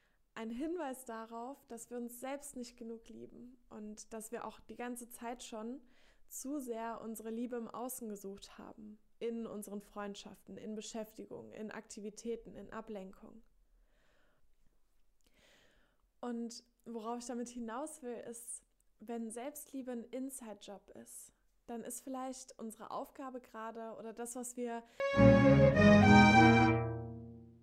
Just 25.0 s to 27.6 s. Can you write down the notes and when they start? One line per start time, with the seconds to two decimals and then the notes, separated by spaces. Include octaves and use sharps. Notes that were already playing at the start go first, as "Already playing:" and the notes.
Already playing: C#5
25.16 B1 A#2 G3 C#4
25.46 D#2 C#3 G#3
25.75 G1 G2 E3 G#3 D#5
26.05 E2 B2 G#3 D#4 G5
26.34 A#2 A#3 E4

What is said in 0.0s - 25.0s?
ein Hinweis darauf, dass wir uns selbst nicht genug lieben und dass wir auch die ganze Zeit schon zu sehr unsere Liebe im Außen gesucht haben, in unseren Freundschaften, in Beschäftigung, in Aktivitäten, in Ablenkung. Und worauf ich damit hinaus will, ist, wenn Selbstliebe ein Inside-Job ist, dann ist vielleicht unsere Aufgabe gerade oder das, was wir